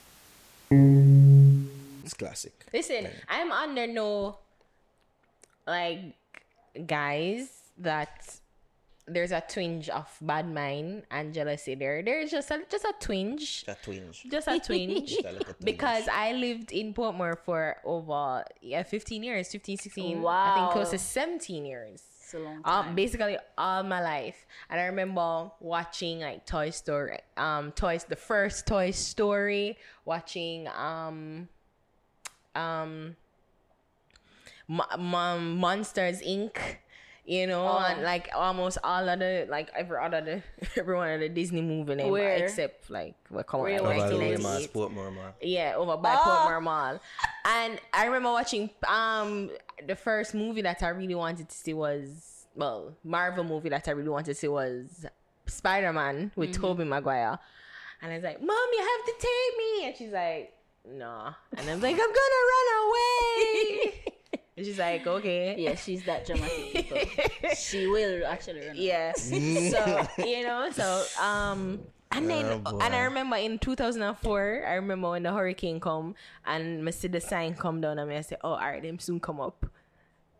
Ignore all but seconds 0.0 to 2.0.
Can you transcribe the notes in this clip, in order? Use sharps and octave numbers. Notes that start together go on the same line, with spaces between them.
C#3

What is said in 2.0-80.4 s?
It's classic. Listen, I'm under no like guys that there's a twinge of bad mind and jealousy there. There's just a just a twinge. A twinge. Just a twinge. Just a twinge. because I lived in Portmore for over yeah, 15 years, 15, 16, I think Wow. close to 17 years. It's a long Um, basically all my life, and I remember watching like Toy Story, um, Toys, the first Toy Story, watching um, um, Mo- Mo- Monsters Inc. You know, Oh. and like almost all of the like every other the every one of the Disney movie name Where? except like what come Where on, was Over the way, 1998. man, Portmore, man. Yeah, over by Oh. Portmore Mall. And I remember watching um the first movie that I really wanted to see was well, Marvel movie that I really wanted to see was Spider Man with Mm-hmm. Tobey Maguire. And I was like, Mom, you have to take me and she's like, No. And I'm like, I'm gonna run away. and she's like, Okay. yeah, she's that dramatic. people. she will actually run. away. Yeah. so you know, so um and then Oh, and I remember in 2004, I remember when the hurricane come and I see the sign come down and I say, Oh, alright, them soon come up.